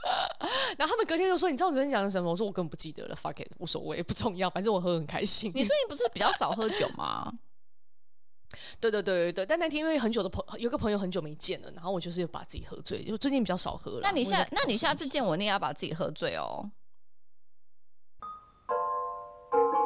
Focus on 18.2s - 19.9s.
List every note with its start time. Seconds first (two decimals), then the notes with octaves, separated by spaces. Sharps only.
18.22 D#6
18.69 B4 D5 F5 A5 B5 C6
19.52 C#4 A#4 B4 G#5 C6
19.72 D#4 C5 G#5 C#6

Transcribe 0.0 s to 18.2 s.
然后他们隔天就说：“你知道我昨天讲的什么？”我说：“我根本不记得了，fuck it，无所谓，不重要，反正我喝很开心。”你最近不是比较少喝酒吗？对对对对对，但那天因为很久的朋有个朋友很久没见了，然后我就是把自己喝醉，就最近比较少喝了。那你下那你下次见我，你也要把自己喝醉哦。